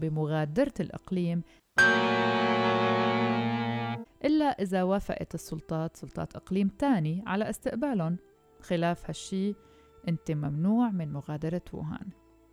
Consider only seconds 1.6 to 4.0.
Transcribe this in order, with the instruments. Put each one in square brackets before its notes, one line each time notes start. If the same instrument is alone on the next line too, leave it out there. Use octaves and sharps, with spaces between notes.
[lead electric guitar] A#2 [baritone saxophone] F#3 [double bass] A3 A#3 [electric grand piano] G6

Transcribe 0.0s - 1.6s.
بمغادرة الإقليم